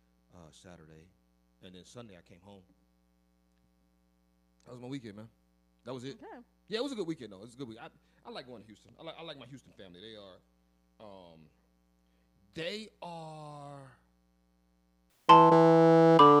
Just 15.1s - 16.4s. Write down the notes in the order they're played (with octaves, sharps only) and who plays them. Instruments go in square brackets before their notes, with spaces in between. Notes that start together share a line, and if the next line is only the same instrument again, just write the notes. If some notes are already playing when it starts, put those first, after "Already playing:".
[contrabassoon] E3 [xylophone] A5 C6
[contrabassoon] E3
[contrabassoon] D3 [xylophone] B5 D6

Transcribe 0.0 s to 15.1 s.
uh, Saturday, and then Sunday I came home. That was my weekend, man. That was it. Okay. Yeah, it was a good weekend though. It was a good week. I, I like going to Houston. I like I like my Houston family. They are, um, they are.